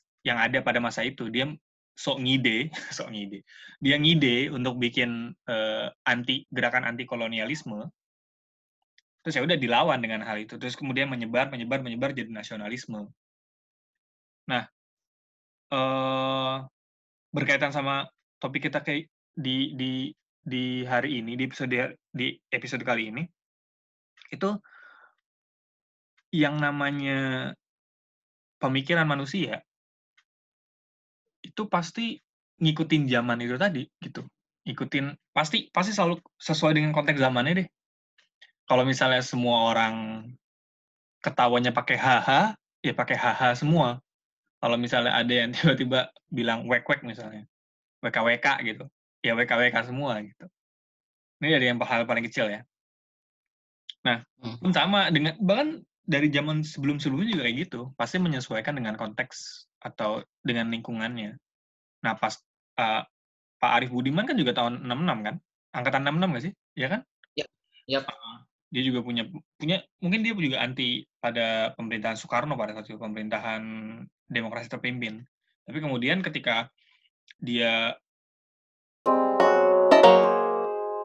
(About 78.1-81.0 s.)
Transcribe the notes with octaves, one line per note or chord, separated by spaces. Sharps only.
G3 G#3 C4
F#3 G#3 B3 F#4
E4 D#5 A5
F#3 A#3 G#4 C5 C#5
C5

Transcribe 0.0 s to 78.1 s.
yang ada pada masa itu. Dia sok ngide, sok ngide. Dia ngide untuk bikin eh, anti gerakan anti kolonialisme. Terus ya udah dilawan dengan hal itu. Terus kemudian menyebar, menyebar, menyebar jadi nasionalisme. Nah, eh berkaitan sama topik kita kayak di di di hari ini di episode di episode kali ini itu yang namanya pemikiran manusia itu pasti ngikutin zaman itu tadi gitu. Ikutin pasti pasti selalu sesuai dengan konteks zamannya deh. Kalau misalnya semua orang ketawanya pakai haha ya pakai haha semua. Kalau misalnya ada yang tiba-tiba bilang wek wek misalnya WKWK gitu ya WKWK semua gitu. Ini dari yang hal paling kecil ya. Nah Hmm. pun sama dengan bahkan dari zaman sebelum-sebelumnya juga kayak gitu. Pasti menyesuaikan dengan konteks atau dengan lingkungannya. Nah pas uh, Pak Arief Budiman kan juga tahun 66 kan? Angkatan 66 nggak sih? Ya kan? Yap. Uh, dia juga punya punya mungkin dia juga anti pada pemerintahan Soekarno pada saat itu pemerintahan demokrasi terpimpin. Tapi kemudian ketika dia